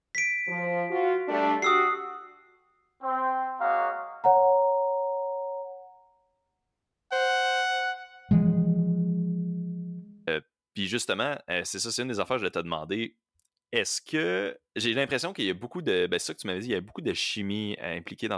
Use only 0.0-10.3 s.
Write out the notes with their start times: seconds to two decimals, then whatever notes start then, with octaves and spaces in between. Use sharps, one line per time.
0.15 B6 D7
0.47 F3
0.89 F4 F#4
1.28 G3 A3 D4
1.62 F#4 G4 D#6 E6 C7
3.02 C4
3.60 G#3 A#3 F#4 C#5 F5 A#5
4.24 C#5 F#5 A#5
7.12 C5 F#5
8.31 E3 F3 G#3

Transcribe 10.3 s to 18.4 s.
Puis justement, c'est ça, c'est une des affaires que je vais te demander. Est-ce que j'ai l'impression qu'il y a beaucoup de. Ben, ça que tu m'avais dit, il y a beaucoup de chimie euh, impliquée dans